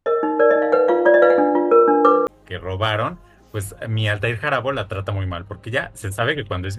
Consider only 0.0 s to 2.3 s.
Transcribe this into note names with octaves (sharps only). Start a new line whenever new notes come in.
A#4 D#5
D#4
A#4 D5
D#5
D#4
F5
B4 F#5
F4 F5
F4 D5
D#5
B4 F5
F#5
D4
F4
A#4
D4
B4 D6